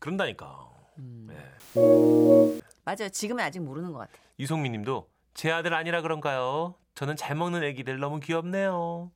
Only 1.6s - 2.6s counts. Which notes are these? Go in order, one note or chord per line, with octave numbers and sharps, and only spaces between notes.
A#2 A#3 D#4 C#5
C#5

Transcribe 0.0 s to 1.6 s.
그런다니까. 음. 네.